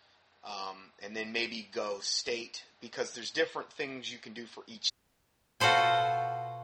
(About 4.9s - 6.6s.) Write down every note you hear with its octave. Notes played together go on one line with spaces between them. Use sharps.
B2 F4 F#4 A4 C5 G#5